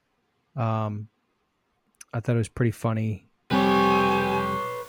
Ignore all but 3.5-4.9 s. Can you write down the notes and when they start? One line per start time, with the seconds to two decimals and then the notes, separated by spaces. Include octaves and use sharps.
3.51 F1 G3 C4 G4 B4 C#5 G#5